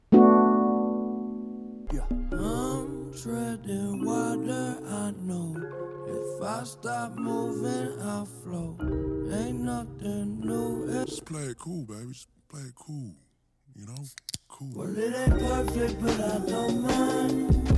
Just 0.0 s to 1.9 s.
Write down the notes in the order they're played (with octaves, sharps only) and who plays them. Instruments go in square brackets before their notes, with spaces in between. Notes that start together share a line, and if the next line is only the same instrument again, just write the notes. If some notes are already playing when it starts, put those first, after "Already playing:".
[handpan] A3 B3 D4 F#4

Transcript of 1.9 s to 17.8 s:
Yeah. I'm treading water, I know. If I stop moving, I'll float. Ain't nothing new. Just play it cool, baby. Just play it cool. You know? Cool. Well, it ain't perfect, but I don't mind.